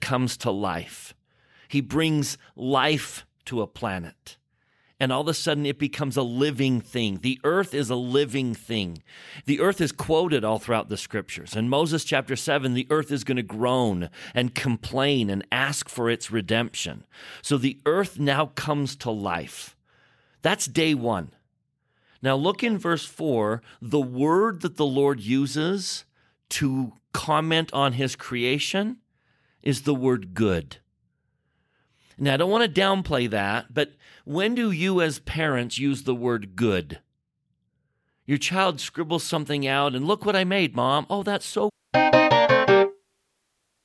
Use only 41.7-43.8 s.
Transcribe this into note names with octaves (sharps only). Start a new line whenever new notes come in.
C4 D#4
C4 D#4
A#3 D4
A3 C4
G3 A#3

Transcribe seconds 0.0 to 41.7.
comes to life. He brings life to a planet. And all of a sudden it becomes a living thing. The earth is a living thing. The earth is quoted all throughout the scriptures. In Moses chapter 7, the earth is going to groan and complain and ask for its redemption. So the earth now comes to life. That's day one. Now look in verse 4, the word that the Lord uses to comment on his creation is the word good. Now I don't want to downplay that, but when do you as parents use the word good? Your child scribbles something out and look what I made, mom. Oh, that's so